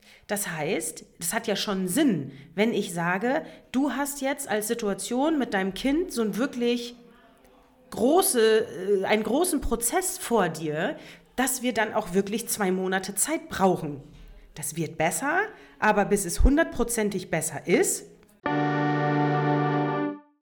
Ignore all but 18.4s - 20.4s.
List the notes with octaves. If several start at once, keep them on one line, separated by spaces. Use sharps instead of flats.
D3 G3 A#3 D4 F#4